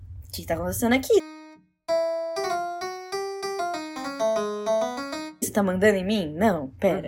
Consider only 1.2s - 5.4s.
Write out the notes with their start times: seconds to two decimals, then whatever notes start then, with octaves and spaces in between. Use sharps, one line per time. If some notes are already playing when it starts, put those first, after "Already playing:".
Already playing: D#4
1.89 E4
2.37 G4
2.44 F#4
2.50 F4
2.81 F#4
3.12 G4
3.43 G4
3.59 F4
3.74 D#4
3.96 C4
4.04 C#4
4.20 A3
4.36 G#3
4.66 A3
4.82 B3
4.97 C#4
5.13 D#4